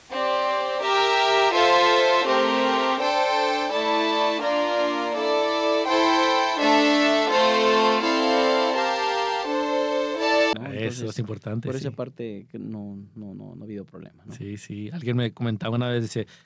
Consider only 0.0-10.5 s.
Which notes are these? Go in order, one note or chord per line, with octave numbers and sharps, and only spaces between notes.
C4 G4 D5
G4 A#4 E5
F4 A4 C5 E5
A3 C4 G4 A#4
D4 A4 C5 G5
A3 E4 A4 D5 A5
A#3 D4 F4 A#4 D5
E4 A4 D5
E4 A4 C5 G5
A3 D4 A4 E5
A3 C4 F4 A4 C5
C4 E4 A4 D5 F5
G4 A#4 F5 A5
D4 A4 C5
E4 A4 D5 A5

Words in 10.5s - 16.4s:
¿no? Eso es importante. Por esa parte no, no, no, no, ha habido problema. Sí, sí. Alguien me comentaba una vez, dice,